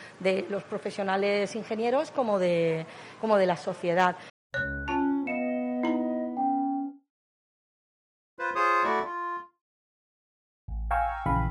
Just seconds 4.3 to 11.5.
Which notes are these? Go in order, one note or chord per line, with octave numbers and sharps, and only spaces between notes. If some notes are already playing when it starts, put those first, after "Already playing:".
C#2 C#5 F#6
C#4 F4 A5
B3 D#5 F5 C#7 E7
D#4 E4 A#5
C#4 G5
F4 B4 C5
F4 G#4 C5 C#5 D#6
A3 E4 F#4 D5 C#6
F4
A1
F5 G5 G#5 A#5 C#6 E6
A#1 C#3 E3 F5 B5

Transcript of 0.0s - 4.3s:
de los profesionales ingenieros como de, como de la sociedad.